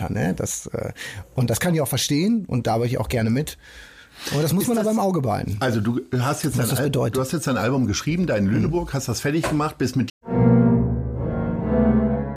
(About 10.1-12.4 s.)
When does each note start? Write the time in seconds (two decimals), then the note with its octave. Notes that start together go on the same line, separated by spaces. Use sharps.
10.25 B1 A2 F3 G3 A#3 B3
10.73 C#2
11.15 F#1 G#2 D#3 F3 F#3
11.57 C#2 C3 D#3 G#3 A3 B3
12.05 C#3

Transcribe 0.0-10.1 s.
Ja. Ne? Das, äh, und das kann ich auch verstehen und da arbeite ich auch gerne mit. Aber das muss man das- aber im Auge behalten. Also du hast jetzt Was ein das Al- bedeutet. du hast jetzt ein Album geschrieben, da in Lüneburg, hast das fertig gemacht, bist mit